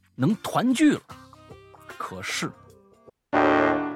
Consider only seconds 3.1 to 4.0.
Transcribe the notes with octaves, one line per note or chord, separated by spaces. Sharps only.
D#2 A2 D4 F#4